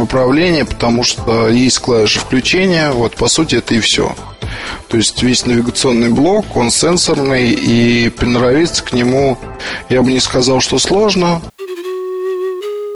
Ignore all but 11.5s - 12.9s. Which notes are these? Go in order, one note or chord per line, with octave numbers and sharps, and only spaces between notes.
G4
F#4
F4
F#4
G#4